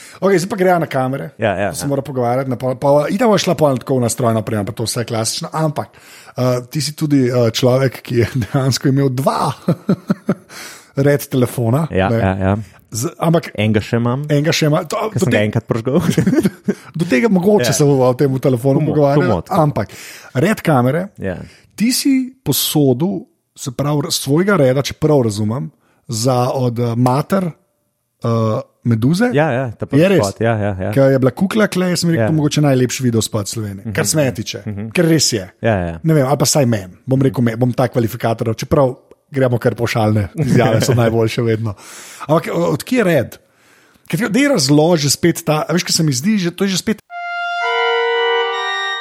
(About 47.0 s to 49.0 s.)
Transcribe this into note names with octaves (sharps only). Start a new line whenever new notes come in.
F5
A#4 F#5 B5
G4
A#6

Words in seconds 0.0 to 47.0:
okay, zdaj pa grejo na kamere. Ja, ja, To se ja. mora pogovarjati. Pol, pa, idemo šla pa tako na stroj naprej, pa to vse je klasično. Ampak uh, ti si tudi uh, človek, ki je dejansko imel dva red telefona. Ja, ne. ja, ja. Z, ampak Enega še imam, enega še ima. To, do, te, enkrat požgal. do tega mogoče Ja. se bomo o tem telefonu pogovarjali. Ampak red kamere, ja. ti si posodil, se pravi, svojega reda, če prav razumem, za od uh, mater uh, meduze. ja, ja, ta Je res? spot. Ja, ja, ja. Ker je bila kukla, klej, sem rekel, Ja. mogoče najlepši video spot Slovenije, kar se meni tiče, ker res je. Ja, ja. Ne vem, ali pa saj meni, bom rekel, me, bom ta kvalifikator, čeprav gremo kar pošaljne, izjave so najboljše vedno. Ampak odkje je red? Ker ti razloži spet ta, veš, kaj se mi zdi, že, to je že spet